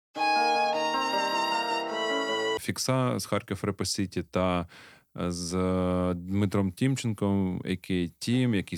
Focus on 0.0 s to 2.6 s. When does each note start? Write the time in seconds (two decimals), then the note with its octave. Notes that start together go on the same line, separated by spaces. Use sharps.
0.16 D#3 G#5
0.35 A#3
0.55 D#3
0.74 D#3 A#5
0.93 C4
1.13 G3
1.32 E3
1.52 A#3
1.70 E3
1.90 A3 B5
2.10 C#4
2.28 A2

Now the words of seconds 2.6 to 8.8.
Фікса з Харків Rap City та з Дмитром Тімченком, який Тім, який